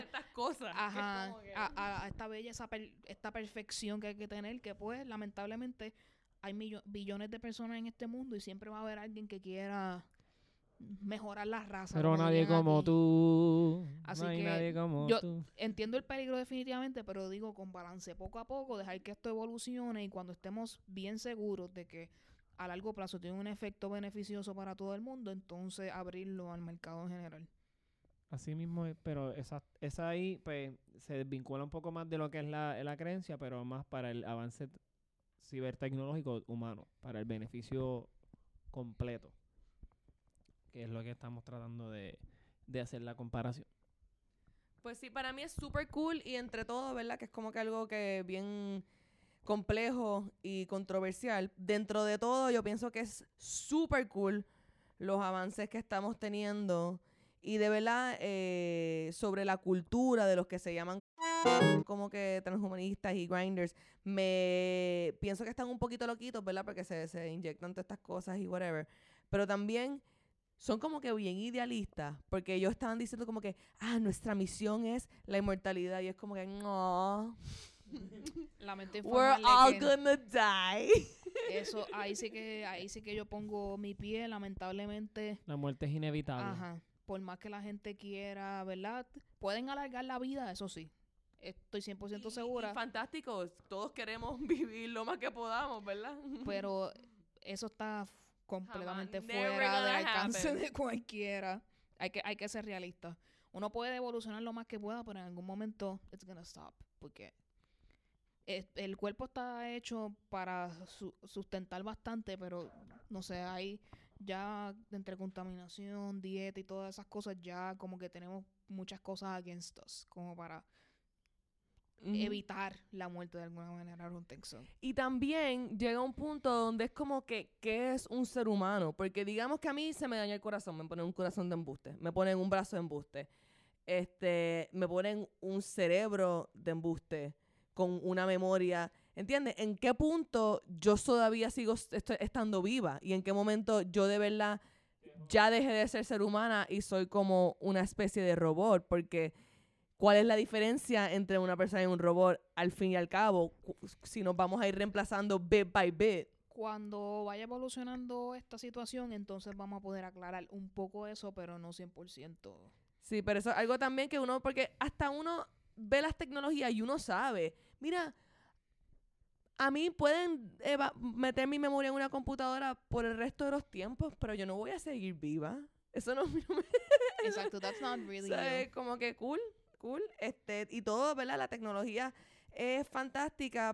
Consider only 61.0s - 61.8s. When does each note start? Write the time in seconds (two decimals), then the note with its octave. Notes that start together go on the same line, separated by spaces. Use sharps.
61.20 E4 B5
61.45 F3 B3 F#4 F5
61.60 D#3 G3 G#4 C#5